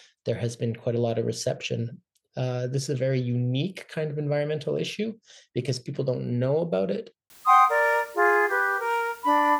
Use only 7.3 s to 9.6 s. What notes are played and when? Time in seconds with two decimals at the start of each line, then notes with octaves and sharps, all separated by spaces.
7.47 F#5 G5 C6 D#6
7.69 A#4 D5
8.15 F4 G#4
8.49 G4 B4
8.78 A#4
9.24 D4 B5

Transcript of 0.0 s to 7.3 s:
there has been quite a lot of reception uh, this is a very unique kind of environmental issue because people don't know about it